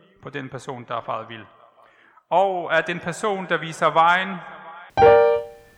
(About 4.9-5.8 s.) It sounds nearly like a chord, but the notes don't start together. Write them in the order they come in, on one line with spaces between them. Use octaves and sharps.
G5 A#4 D5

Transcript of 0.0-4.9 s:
på den person, der er faret vild. Og at en person, der viser vejen